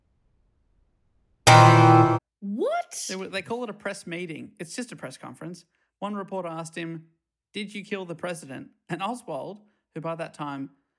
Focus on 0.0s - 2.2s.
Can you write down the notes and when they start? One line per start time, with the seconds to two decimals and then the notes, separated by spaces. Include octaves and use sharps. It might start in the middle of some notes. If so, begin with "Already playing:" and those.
1.47 A#2 D#3 E3 C5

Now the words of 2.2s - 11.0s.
What? They, were- they call it a press meeting. It's just a press conference. One reporter asked him, Did you kill the president? And Oswald, who by that time